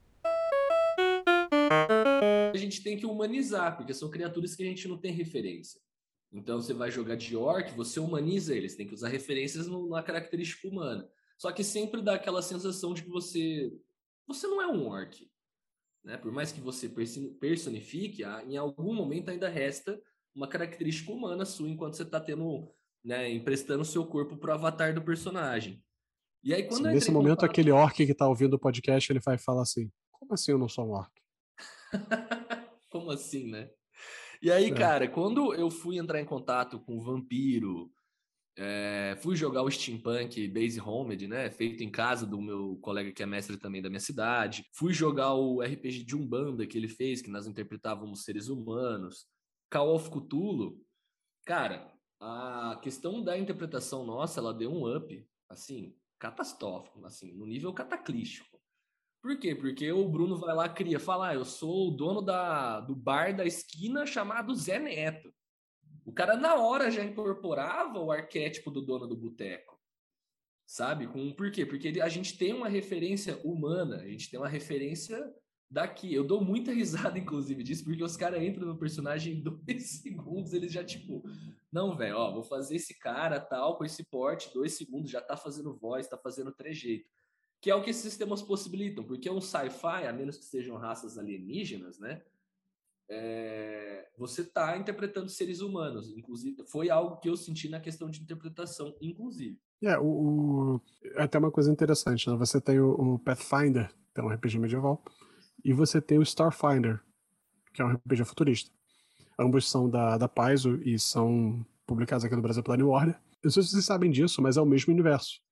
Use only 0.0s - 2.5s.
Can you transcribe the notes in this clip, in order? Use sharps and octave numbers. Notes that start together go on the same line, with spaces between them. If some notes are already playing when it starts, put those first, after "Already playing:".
E5
C#5
E5
F#4
F4
D4
D#3
A3
C#4
G#3